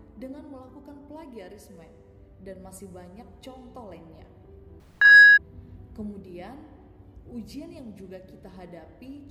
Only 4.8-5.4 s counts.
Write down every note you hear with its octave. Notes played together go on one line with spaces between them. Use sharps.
G#6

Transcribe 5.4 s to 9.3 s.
Kemudian, Ujian yang juga kita hadapi